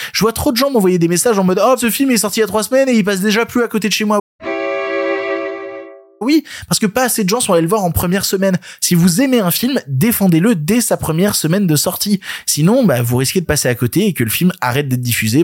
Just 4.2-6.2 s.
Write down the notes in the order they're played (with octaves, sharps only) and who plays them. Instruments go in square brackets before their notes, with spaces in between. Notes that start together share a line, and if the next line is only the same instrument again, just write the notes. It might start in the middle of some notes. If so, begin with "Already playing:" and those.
[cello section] E4 G4 C#5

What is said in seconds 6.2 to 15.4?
Oui, parce que pas assez de gens sont allés le voir en première semaine. Si vous aimez un film, défendez-le dès sa première semaine de sortie. Sinon, bah vous risquez de passer à côté et que le film arrête d'être diffusé